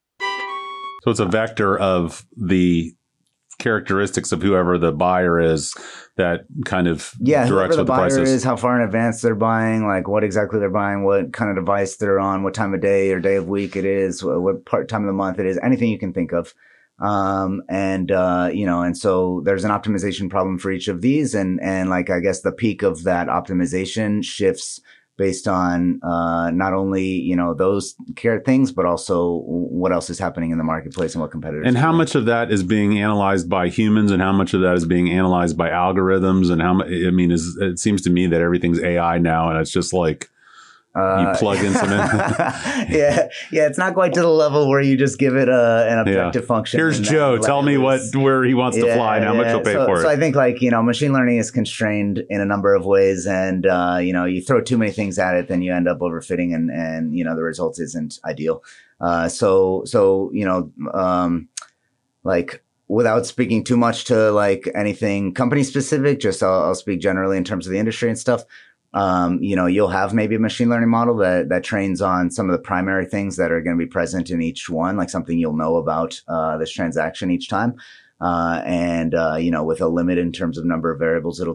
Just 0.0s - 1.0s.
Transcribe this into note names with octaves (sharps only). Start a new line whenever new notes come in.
G4 B5
C#6